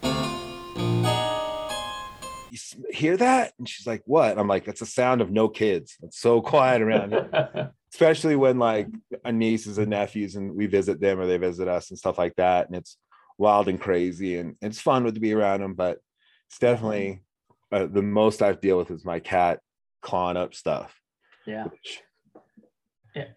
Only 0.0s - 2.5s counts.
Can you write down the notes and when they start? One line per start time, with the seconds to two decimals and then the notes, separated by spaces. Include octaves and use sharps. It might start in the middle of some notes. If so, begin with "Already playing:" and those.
0.03 D2 C3 A3 F5
0.23 F4
0.76 A#1 F3
1.03 D4 D#4 G#4 F#5
1.69 C5 G#5 C6
2.22 C5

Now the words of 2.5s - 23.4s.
"You hear that?" And she's like, "What?" I'm like, "That's the sound of no kids. It's so quiet around here." Especially when like a nieces and nephews and we visit them or they visit us and stuff like that, and it's wild and crazy, and it's fun to be around them. But it's definitely uh, the most I've deal with is my cat clawing up stuff. Yeah. yeah.